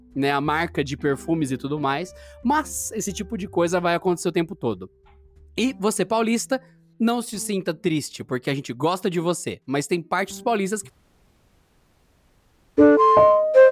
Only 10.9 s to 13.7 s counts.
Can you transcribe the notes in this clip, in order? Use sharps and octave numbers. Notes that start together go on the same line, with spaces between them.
D4 A4
C6
D#5
C5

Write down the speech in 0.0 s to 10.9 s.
Né, a marca de perfumes e tudo mais, mas esse tipo de coisa vai acontecer o tempo todo. E você, paulista, não se sinta triste, porque a gente gosta de você, mas tem partes paulistas que